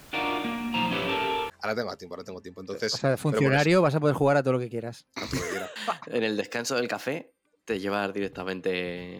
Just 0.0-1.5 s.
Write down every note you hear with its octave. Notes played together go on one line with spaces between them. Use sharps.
D4 D#4 F4 F#4 A#4 D5
A#3
B1 F3 D#4 C5 A#5
C#4 E4 G4 B4 C#5
G4 A4 A#4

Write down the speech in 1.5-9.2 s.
Ahora tengo tiempo, ahora tengo tiempo. Entonces, O sea, funcionario vas a poder jugar a todo lo que quieras. En el descanso del café te llevas directamente.